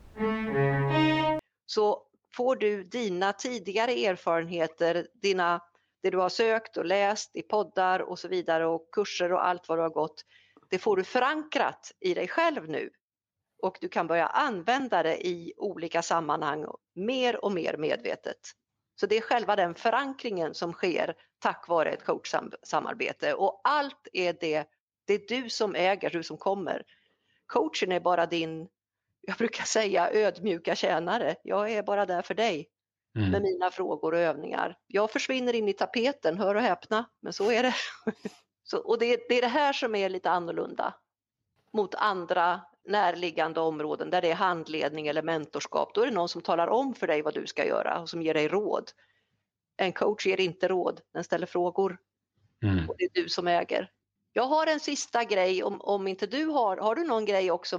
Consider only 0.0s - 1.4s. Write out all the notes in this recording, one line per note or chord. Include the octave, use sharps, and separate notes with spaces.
A3
C#3
D#4